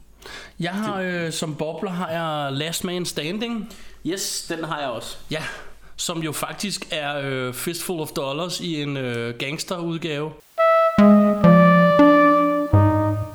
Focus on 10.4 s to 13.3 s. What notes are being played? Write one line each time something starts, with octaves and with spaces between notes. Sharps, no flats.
E5
G#3 D#5
F3 D5
D4
G#2 D#4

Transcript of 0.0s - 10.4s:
Jeg har øh, som bobler har jeg Last Man Standing. Yes, den har jeg også. Ja, som jo faktisk er øh, Fistful of Dollars i en øh, gangsterudgave.